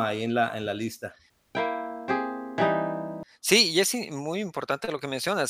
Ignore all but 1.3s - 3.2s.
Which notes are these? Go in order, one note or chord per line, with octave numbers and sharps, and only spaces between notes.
A#3 E4 G5
C4 G4 G#4
E3 G3 D#4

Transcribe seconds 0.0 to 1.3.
Ahí en la, en la lista.